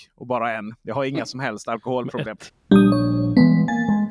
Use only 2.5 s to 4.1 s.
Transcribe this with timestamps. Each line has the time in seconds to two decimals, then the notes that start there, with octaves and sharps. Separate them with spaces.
2.71 A#1 G3 D4 D#6
2.92 C#5
3.37 E3 G3 G#3 B3
3.68 A#3 G#5 A6
3.88 G#3